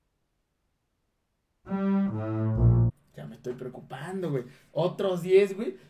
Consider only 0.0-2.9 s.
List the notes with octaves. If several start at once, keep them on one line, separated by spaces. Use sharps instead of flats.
G3
A2
A#1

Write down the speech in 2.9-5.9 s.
ya me estoy preocupando, güey. Otros 10, güey.